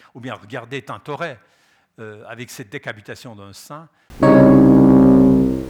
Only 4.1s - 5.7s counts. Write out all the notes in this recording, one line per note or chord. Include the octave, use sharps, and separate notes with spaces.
C2 C#3 D#4 C#5